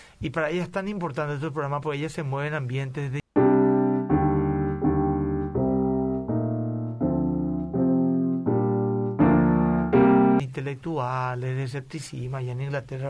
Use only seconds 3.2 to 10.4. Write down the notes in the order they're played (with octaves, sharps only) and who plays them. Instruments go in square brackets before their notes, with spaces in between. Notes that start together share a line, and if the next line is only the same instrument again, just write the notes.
[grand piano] C3 G3 D4
D#2 D3 G3
D#2 D3 G3
C2 C3 G3 C4
A#2 A3 D#4
D2 D3 F3 C4
C3 F3 C4
A#2 G3 D4
D2 D3 F3 A#3 D4
C3 G3 A#3